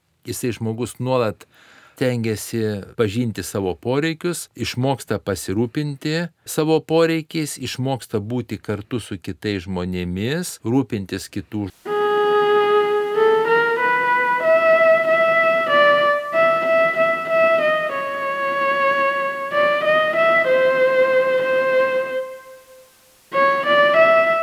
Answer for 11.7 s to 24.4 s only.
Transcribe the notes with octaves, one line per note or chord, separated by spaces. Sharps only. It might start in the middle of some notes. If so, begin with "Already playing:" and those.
G#4
A4
A#4
B4
E5
E5
D5
E5
E5
E5
E5
D#5
C#5
D5
D#5
E5
C5
C5
C#5
D5
E5